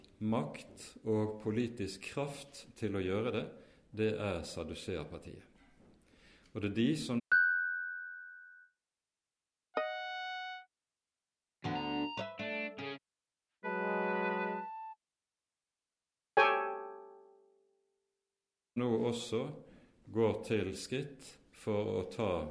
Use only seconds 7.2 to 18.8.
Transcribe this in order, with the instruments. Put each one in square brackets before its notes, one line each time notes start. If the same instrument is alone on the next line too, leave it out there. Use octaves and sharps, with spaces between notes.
[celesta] F#6 G6
[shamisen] D#5 [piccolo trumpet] F#5
[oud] D2 D3 B3 [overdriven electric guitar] E3
[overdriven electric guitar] A#5
[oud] B4 C#5 E5
[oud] A3 [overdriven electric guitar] D4
[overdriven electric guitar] C#3 C#4 [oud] G#4
[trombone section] F#3 G#3 [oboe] B4 [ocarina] A5
[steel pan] G4 A4 C#5 G5 G#5